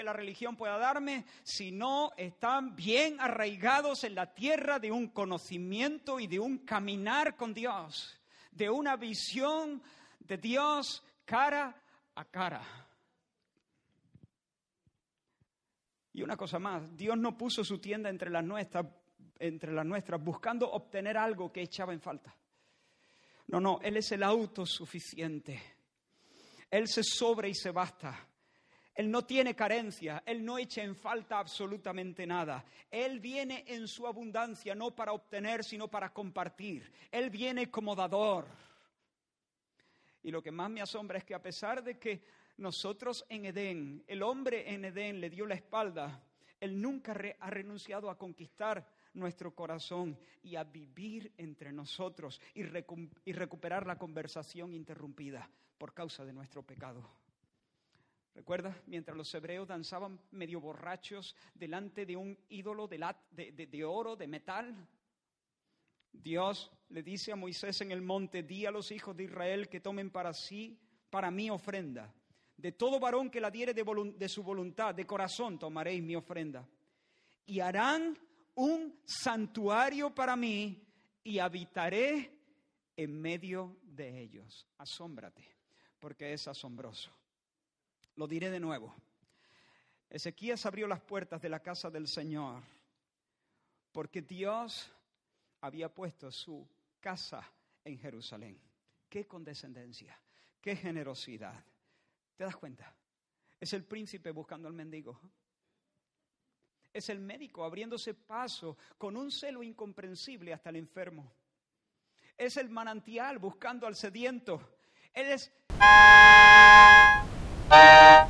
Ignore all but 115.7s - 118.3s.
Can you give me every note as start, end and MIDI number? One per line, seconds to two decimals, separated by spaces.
115.82 117.19 80
115.82 117.19 84
117.72 118.18 75
117.72 118.18 79
117.72 118.18 82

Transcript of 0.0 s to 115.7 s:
la religión pueda darme, si no están bien arraigados en la tierra de un conocimiento y de un caminar con Dios, de una visión de Dios cara a cara. Y una cosa más, Dios no puso su tienda entre las nuestras, entre las nuestras buscando obtener algo que echaba en falta. No, no, Él es el autosuficiente. Él se sobra y se basta. Él no tiene carencia, Él no echa en falta absolutamente nada. Él viene en su abundancia no para obtener, sino para compartir. Él viene como dador. Y lo que más me asombra es que a pesar de que nosotros en Edén, el hombre en Edén le dio la espalda, él nunca ha renunciado a conquistar nuestro corazón y a vivir entre nosotros y, recuperar la conversación interrumpida por causa de nuestro pecado. ¿Recuerdas? Mientras los hebreos danzaban medio borrachos delante de un ídolo de, de, oro, de metal, Dios le dice a Moisés en el monte, di a los hijos de Israel que tomen para sí, para mí ofrenda. De todo varón que la diere de, su voluntad, de corazón tomaréis mi ofrenda. Y harán un santuario para mí y habitaré en medio de ellos. Asómbrate, porque es asombroso. Lo diré de nuevo. Ezequías abrió las puertas de la casa del Señor, porque Dios había puesto su casa en Jerusalén. Qué condescendencia, qué generosidad. ¿Te das cuenta? Es el príncipe buscando al mendigo. Es el médico abriéndose paso con un celo incomprensible hasta el enfermo. Es el manantial buscando al sediento. Él es